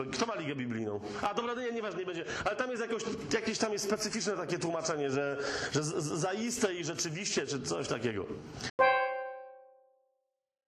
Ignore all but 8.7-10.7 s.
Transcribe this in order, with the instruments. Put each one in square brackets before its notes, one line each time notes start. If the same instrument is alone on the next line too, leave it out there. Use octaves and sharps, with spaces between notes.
[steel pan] C5 C#5 G5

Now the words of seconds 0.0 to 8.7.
Kto ma ligę biblijną? A dobra, nie, nieważne, nie będzie. Ale tam jest jakoś, jakieś tam jest specyficzne takie tłumaczenie, że, że zaiste i rzeczywiście, czy coś takiego.